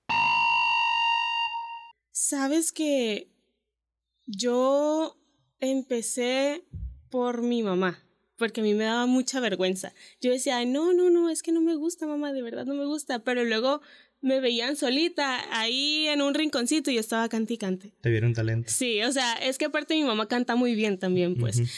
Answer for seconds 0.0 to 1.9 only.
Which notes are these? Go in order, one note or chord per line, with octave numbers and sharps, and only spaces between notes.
A5 A#5